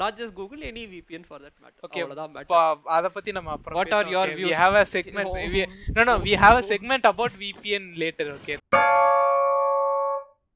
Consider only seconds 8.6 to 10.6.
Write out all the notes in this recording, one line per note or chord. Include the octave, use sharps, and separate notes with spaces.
C#5 D5 F5 G#5 A5